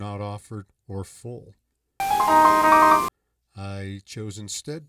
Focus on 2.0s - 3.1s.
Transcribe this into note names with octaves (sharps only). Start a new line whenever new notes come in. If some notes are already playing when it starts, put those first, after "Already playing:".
Already playing: G5
G#5
C6
D#4 A#5
C6
D#4 D#6
D6
C6
D6